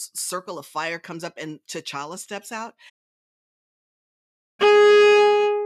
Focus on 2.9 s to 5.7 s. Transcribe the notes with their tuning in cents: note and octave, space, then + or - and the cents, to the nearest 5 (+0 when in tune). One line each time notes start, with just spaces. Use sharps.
G#4 +0 G#5 +0